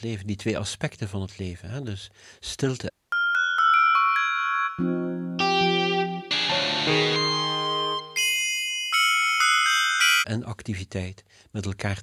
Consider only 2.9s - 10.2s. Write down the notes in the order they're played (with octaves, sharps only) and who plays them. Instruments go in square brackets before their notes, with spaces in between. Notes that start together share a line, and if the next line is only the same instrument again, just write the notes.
[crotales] F6
F#6
E6
D7
C#6
G#6
[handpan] F3 C4 D#4
[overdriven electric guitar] G4
[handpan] F3
[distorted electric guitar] D4 G#4
[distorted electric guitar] D2 F3 [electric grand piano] C#5 A5
[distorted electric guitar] B2 [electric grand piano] D#3 G#4
[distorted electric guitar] C6
[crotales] C7 D#7 F#7
E6 F6 C#7 F#7
D#6 E6 F#6 C7
G6 F#7
F6 B6 D7 D#7 F#7